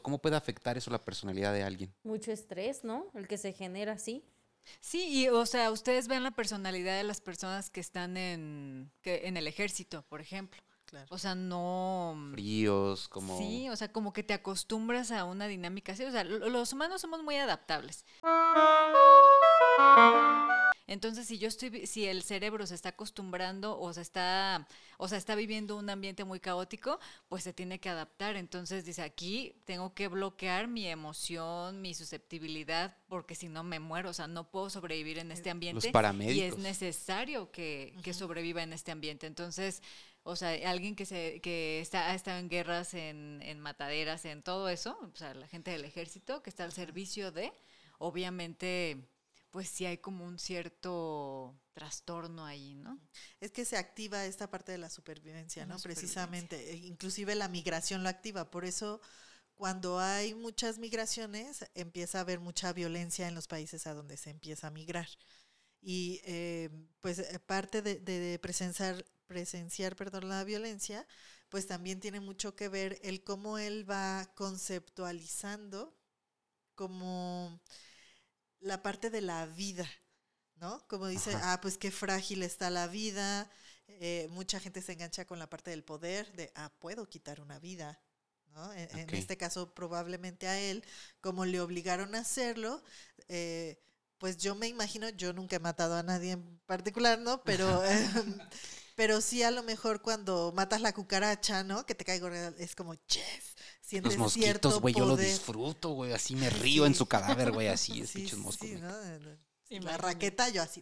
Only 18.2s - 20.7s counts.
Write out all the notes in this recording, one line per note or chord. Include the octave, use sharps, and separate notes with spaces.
E4
D#4
C#5
C#5
E5
B4
C#4
A#3
D4
F#5